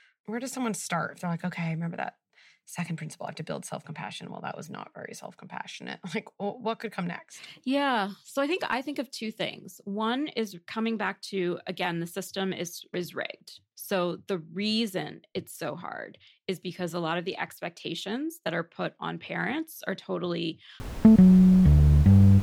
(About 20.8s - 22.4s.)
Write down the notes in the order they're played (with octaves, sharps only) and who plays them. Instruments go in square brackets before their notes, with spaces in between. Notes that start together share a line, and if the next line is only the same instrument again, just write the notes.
[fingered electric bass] A3
F#3
D2
G2